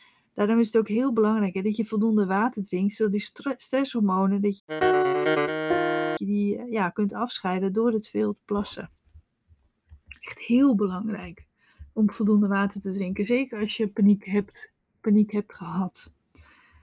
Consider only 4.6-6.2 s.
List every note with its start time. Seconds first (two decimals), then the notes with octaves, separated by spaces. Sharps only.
4.70 D#3
4.81 D#3 F#4
4.93 D3
5.04 C#3
5.14 D3
5.26 D#3
5.36 D3
5.47 D#3
5.70 F4